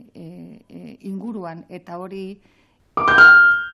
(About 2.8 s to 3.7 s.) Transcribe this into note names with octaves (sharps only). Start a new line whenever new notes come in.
D6
G6
F6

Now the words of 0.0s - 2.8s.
e, e, inguruan eta hori